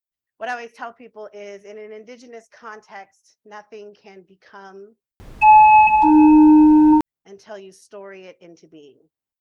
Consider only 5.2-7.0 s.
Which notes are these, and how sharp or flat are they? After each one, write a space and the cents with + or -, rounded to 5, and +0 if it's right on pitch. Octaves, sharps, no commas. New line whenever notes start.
A5 -45
D#4 -30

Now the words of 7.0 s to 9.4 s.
until you story it into being.